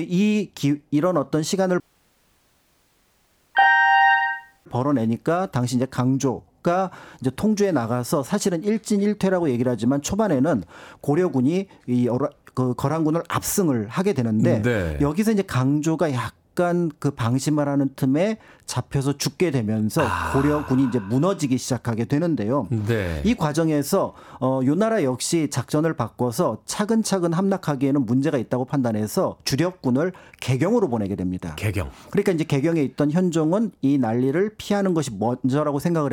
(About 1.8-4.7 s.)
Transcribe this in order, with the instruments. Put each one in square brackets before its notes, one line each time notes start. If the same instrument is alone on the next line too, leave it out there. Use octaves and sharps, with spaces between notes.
[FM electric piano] G5 G6 [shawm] A#5